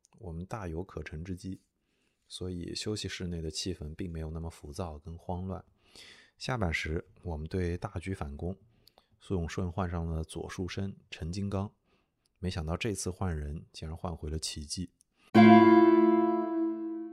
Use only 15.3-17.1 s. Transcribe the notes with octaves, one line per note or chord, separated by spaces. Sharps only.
A3 E4 F4 F5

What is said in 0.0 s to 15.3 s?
我们大有可乘之机，所以休息室内的气氛并没有那么浮躁跟慌乱。下半时，我们队大举反攻，苏永顺换上了左树生、陈金刚，没想到这次换人竟然换回了奇迹。